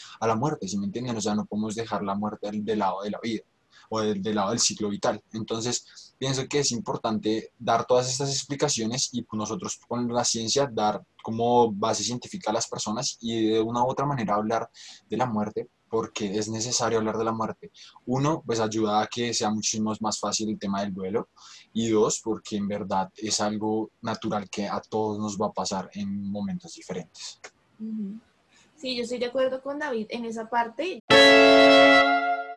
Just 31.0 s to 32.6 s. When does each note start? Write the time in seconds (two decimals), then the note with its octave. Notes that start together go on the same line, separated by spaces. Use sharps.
31.11 C#4 A4 C#5 E5 F5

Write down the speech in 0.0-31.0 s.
a la muerte, si me entienden? O sea, no podemos dejar la muerte del, lado de la vida o del, lado del ciclo vital. Entonces, pienso que es importante dar todas estas explicaciones y nosotros con la ciencia dar como base científica a las personas y de una u otra manera hablar de la muerte porque es necesario hablar de la muerte. Uno, pues ayuda a que sea muchísimo más fácil el tema del duelo. Y dos, porque en verdad es algo natural que a todos nos va a pasar en momentos diferentes. Sí, yo estoy de acuerdo con David en esa parte.